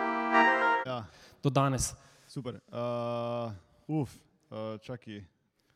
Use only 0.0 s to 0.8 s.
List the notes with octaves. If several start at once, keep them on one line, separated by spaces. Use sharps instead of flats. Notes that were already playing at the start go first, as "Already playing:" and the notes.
Already playing: A#3 E4 G4
A#5
C5
A#4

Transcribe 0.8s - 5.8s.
Ja, do danes. super. Uh, uf, uh, čakaj.